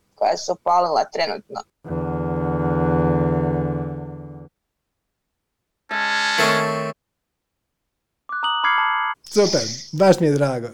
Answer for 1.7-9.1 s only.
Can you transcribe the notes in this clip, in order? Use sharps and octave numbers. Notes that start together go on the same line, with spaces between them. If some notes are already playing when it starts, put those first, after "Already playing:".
E2 D3
G#3 C#4 E5 A5
D#3 A3 C4 C#5 G5
D6 F#6
A#5 D#6 F#7
B5 D6 F6 G#6 C7 C#7
A5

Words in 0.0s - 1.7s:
koja se opalila trenutno.